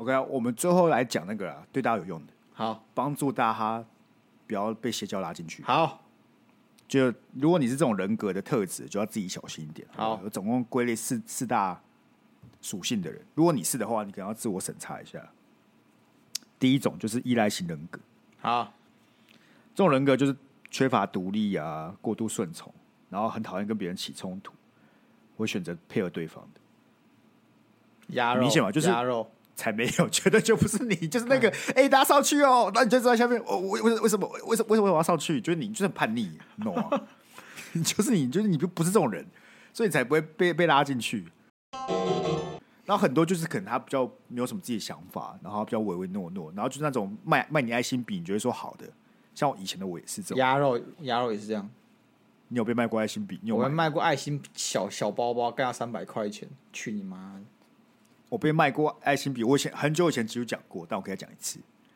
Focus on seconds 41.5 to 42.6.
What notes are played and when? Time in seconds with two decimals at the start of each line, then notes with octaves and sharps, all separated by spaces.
41.73 C4
41.88 F#2 E3 C4
42.06 G2 B2 D3 F3
42.23 E2 D#3 F3 A#3
42.37 A5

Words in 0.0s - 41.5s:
OK，我们最后来讲那个啊，对大家有用的，好帮助大家。不要被邪教拉进去。好，就如果你是这种人格的特质，就要自己小心一点。好，我总共归类四四大属性的人，如果你是的话，你可能要自我审查一下。第一种就是依赖型人格。好，这种人格就是缺乏独立啊，过度顺从，然后很讨厌跟别人起冲突，会选择配合对方的。鸭肉，明显嘛，就是鸭肉。才没有，绝对就不是你，就是那个哎、欸，大家上去哦，那你就坐在下面。我我为为什么为什么为什么我要上去？就是你就是很叛逆，你懂吗？就是你就是你就不是这种人，所以你才不会被被拉进去。